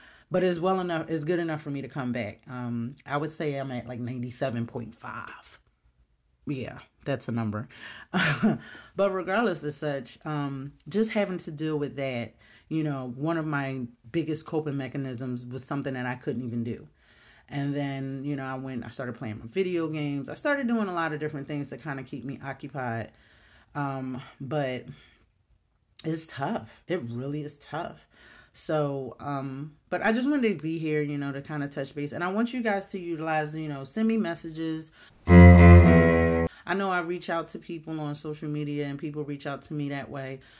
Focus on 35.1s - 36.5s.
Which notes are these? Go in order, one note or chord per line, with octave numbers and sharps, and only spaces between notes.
F2
F2
E2